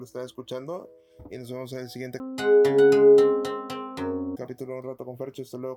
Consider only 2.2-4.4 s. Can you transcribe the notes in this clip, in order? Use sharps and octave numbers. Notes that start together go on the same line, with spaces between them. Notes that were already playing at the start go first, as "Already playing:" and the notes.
Already playing: C4
G#3 F#5
C#3
F#5
G#3
C4
C4
C4
F#2